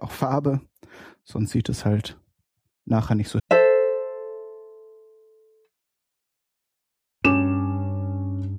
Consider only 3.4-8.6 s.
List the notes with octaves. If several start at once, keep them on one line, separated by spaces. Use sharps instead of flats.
A4 C5 E5
G2 C#4 D6 E7